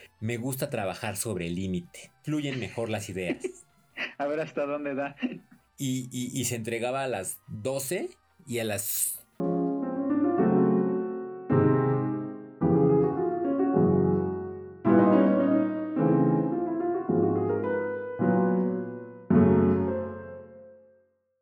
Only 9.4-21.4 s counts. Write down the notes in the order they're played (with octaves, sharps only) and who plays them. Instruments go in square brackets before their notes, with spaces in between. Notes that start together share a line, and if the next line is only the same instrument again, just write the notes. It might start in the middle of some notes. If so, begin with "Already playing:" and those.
Already playing: [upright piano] F3 G#3 C#4
C4
C#4
D4
F4
C#3 F#3 A3 C4 F#4
C3 D#3 G#3 C4
F2 C#3 E3 G4
G#4
G#4
F#4
F4
F4
C#4
F#4
F#2 C#3 E3 G#3
A#2 G3 B3 E4
D#4
C#4
C#4
D#4
C#3 E3 A3 C4
F4
E4
F4
F#4
G#2 F3 G#3 C4 F4
F#4
G#4
A#4
B4
A#2 F#3 B3
F#2 C#3 F#3 A3
C5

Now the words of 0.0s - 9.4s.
me gusta trabajar sobre el límite, fluyen mejor las ideas. A ver hasta dónde da. Y, y- y se entregaba a las 12 y a las